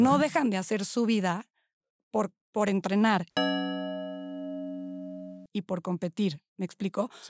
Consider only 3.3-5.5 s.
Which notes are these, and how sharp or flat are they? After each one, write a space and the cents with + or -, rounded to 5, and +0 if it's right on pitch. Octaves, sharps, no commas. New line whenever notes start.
F#3 +20 C#4 +0 D#5 +0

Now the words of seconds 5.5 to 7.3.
y por competir. ¿Me explico?